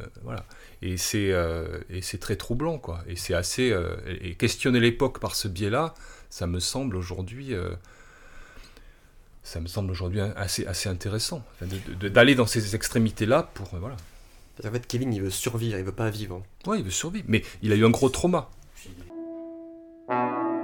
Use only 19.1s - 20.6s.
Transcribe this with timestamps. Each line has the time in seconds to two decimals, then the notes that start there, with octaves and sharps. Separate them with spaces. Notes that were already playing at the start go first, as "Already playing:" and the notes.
Already playing: E4
20.09 B2 C#4
20.21 D4
20.32 E4
20.43 E4